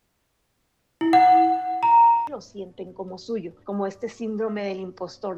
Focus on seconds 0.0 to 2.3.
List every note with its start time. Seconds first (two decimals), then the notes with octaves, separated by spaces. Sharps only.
1.01 E4
1.13 F#5
1.83 A#5